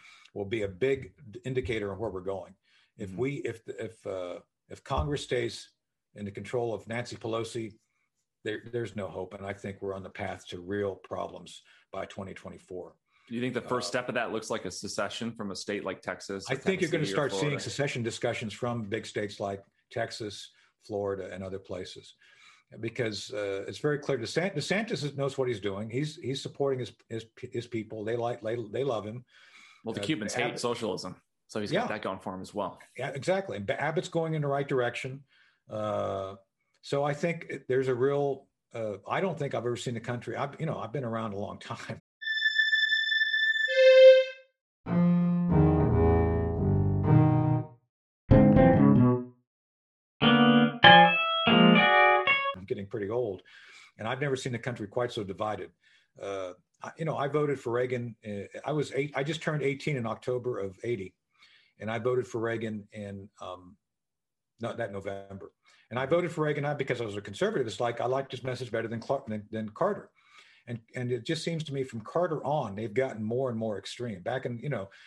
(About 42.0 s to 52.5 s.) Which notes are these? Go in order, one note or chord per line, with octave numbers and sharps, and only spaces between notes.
A6
C5
F3
E2 D#3
A1 E2
G1
B2 D#3
G#2 D3 C4
D#1 F2 E3 C4
G#2 C#3
B2
D3 A#3 B3
F3 D5 G#5 C6
E5
F3 G#3 A#3
F#4 G#4 D5
C#5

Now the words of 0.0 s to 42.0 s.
will be a big indicator of where we're going. If mm-hmm. we if if uh, if Congress stays in the control of Nancy Pelosi, there, there's no hope, and I think we're on the path to real problems by 2024. Do you think the first uh, step of that looks like a secession from a state like Texas? I think you're going to start seeing secession discussions from big states like Texas, Florida, and other places, because uh, it's very clear. DeSantis, DeSantis knows what he's doing. He's he's supporting his his, his people. They like they, they love him. Well, the uh, Cubans hate socialism, so he's got yeah. that going for him as well. Yeah, exactly. Abbott's going in the right direction. Uh, so I think there's a real. Uh, I don't think I've ever seen the country. I've you know I've been around a long time.